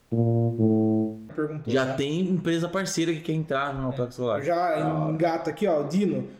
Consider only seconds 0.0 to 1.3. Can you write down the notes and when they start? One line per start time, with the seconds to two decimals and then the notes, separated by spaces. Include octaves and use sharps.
0.12 A#2
0.59 A2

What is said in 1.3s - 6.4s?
perguntou. Já tem empresa parceira que quer entrar numa placa solar. Eu já engato aqui, ó, o Dino.